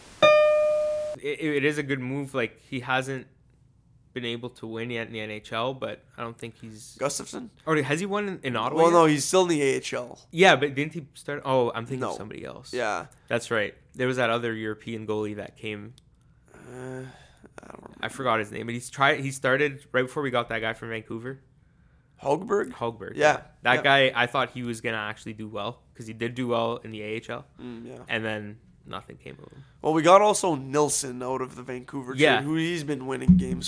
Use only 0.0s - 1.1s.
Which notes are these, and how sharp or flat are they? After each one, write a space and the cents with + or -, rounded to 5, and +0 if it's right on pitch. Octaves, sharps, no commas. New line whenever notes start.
D#5 -45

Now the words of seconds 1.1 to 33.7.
It, it is a good move. Like he hasn't been able to win yet in the NHL, but I don't think he's. Gustavsson. Or has he won in, in Ottawa? Well, yet? no, he's still in the AHL. Yeah, but didn't he start? Oh, I'm thinking No. of somebody else. Yeah. that's right. There was that other European goalie that came. Uh, I don't. I forgot his name, but he's tried. He started right before we got that guy from Vancouver, Hogberg. Hogberg. Yeah, that yeah. guy. I thought he was gonna actually do well because he did do well in the AHL, Mm, yeah. and then nothing came of him. Well, we got also Nilsson out of the Vancouver Yeah. who he's been winning games.